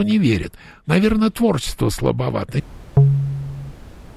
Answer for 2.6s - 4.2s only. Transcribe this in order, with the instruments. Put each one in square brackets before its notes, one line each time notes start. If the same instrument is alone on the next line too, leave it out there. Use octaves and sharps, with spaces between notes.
[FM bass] C#3